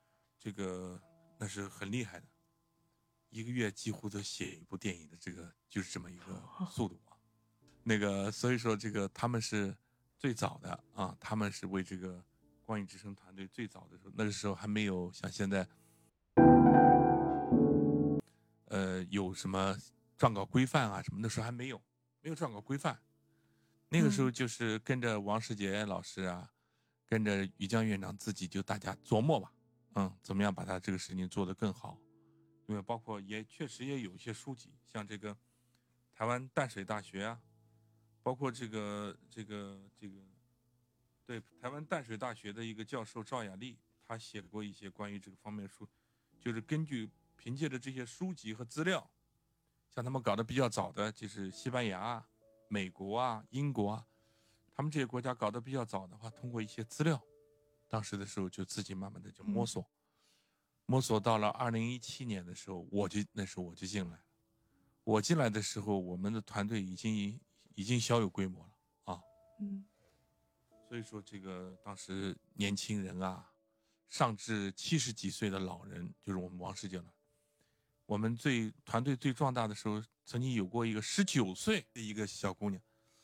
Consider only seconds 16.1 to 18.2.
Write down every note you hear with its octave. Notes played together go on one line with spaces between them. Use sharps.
D2 C#3 E3 B3 D4 G5
F#5
G5
F#5
E2 D3 A3 C#4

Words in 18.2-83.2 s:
呃，有什么撰稿规范啊什么，那时候还没有，没有撰稿规范，那个时候就是跟着王世杰老师啊。跟着于江院长自己就大家琢磨吧，嗯，怎么样把他这个事情做得更好？因为包括也确实也有一些书籍，像这个台湾淡水大学啊，包括这个这个这个，对台湾淡水大学的一个教授赵雅丽，他写过一些关于这个方面的书，就是根据凭借着这些书籍和资料，像他们搞得比较早的就是西班牙、美国啊、英国啊。他们这些国家搞得比较早的话，通过一些资料，当时的时候就自己慢慢的就摸索，摸索到了二零一七年的时候，我就那时候我就进来了。我进来的时候，我们的团队已经已经小有规模了啊。嗯。所以说，这个当时年轻人啊，上至七十几岁的老人，就是我们王世杰了。我们最团队最壮大的时候，曾经有过一个十九岁的一个小姑娘。